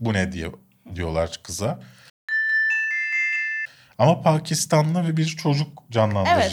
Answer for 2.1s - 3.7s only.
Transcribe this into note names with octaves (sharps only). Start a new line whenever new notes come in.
A6
A6
E7
C7
C7
E7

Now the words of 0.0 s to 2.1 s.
Bu ne diye diyorlar kıza.